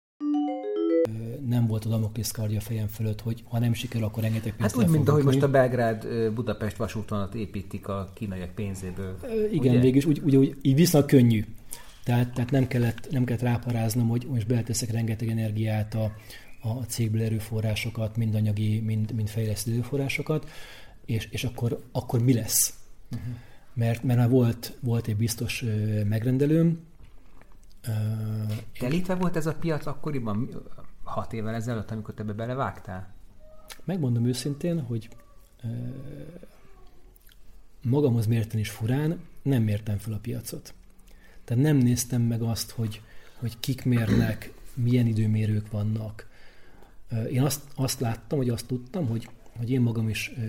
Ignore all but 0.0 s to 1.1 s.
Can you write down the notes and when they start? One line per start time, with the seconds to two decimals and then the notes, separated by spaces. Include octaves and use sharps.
0.21 D4
0.34 F#5
0.48 C5
0.63 G#4
0.76 E4
0.90 B4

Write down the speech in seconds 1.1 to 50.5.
nem volt a Damoklész kardja fejem fölött, hogy ha nem sikerül, akkor rengeteg pénzt Hát úgy, mint ahogy most a Belgrád-Budapest vasútvonalat építik a kínaiak pénzéből. Igen, ugye? végülis úgy, úgy, úgy, így viszonylag könnyű. Tehát, tehát nem, kellett, nem kellett ráparáznom, hogy most beleteszek rengeteg energiát a, a cégből erőforrásokat, mind anyagi, mind, mind fejlesztő erőforrásokat, és, és akkor, akkor mi lesz? Uh-huh. Mert, mert már volt, volt egy biztos megrendelőm, Telítve volt ez a piac akkoriban, hat évvel ezelőtt, amikor te be belevágtál? Megmondom őszintén, hogy magamhoz mérten is furán nem mértem fel a piacot. Tehát nem néztem meg azt, hogy, hogy kik mérnek, milyen időmérők vannak. Én azt, azt láttam, hogy azt tudtam, hogy, hogy én magam is